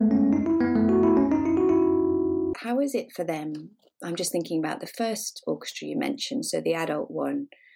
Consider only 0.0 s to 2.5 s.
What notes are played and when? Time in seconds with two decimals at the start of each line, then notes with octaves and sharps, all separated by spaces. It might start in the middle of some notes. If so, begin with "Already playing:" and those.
Already playing: G#3 A3 B3
0.11 C#4
0.33 D#4
0.46 E4
0.60 B3
0.75 A3
0.89 F#4
1.03 E4
1.17 C#4
1.32 D#4
1.46 E4
1.57 F#4
1.69 E4